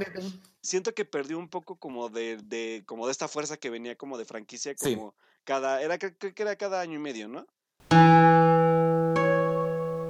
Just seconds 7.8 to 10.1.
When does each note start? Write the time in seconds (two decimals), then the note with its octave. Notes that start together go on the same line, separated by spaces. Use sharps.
7.91 E3
9.16 C#5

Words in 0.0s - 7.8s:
siento que perdió un poco como de, de, como de esta fuerza que venía como de franquicia como cada era creo que era cada año y medio no